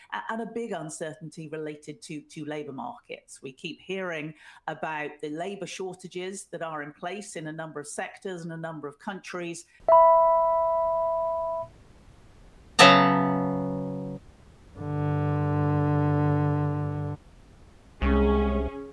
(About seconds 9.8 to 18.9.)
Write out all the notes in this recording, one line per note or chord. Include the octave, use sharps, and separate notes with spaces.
E5 B5
C#3 F#3 B3 E5 A5 A#5
G2 D3
C2 G#3 C#4 G#4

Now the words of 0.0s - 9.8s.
and a big uncertainty related to, to labour markets. We keep hearing about the labour shortages that are in place in a number of sectors and a number of countries